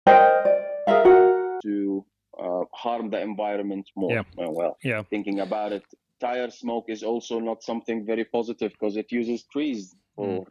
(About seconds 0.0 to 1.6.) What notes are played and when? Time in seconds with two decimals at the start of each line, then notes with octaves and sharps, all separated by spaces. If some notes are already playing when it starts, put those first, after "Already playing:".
0.07 A#4 C5 D#5 G5
0.45 D5
0.87 G#4 A#4 E5 F5
1.05 F#4 A#4 F#5